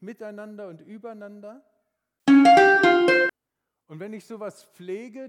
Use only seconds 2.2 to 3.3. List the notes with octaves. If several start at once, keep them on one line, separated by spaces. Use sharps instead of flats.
C#4
F5
G4
F4
C5